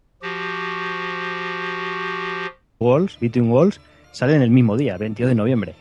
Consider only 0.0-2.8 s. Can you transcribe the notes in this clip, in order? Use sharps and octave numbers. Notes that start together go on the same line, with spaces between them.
F3 F#4 G4